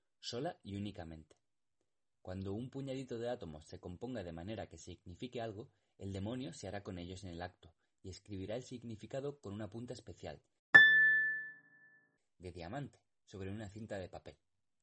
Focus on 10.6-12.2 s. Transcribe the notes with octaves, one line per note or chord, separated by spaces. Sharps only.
A6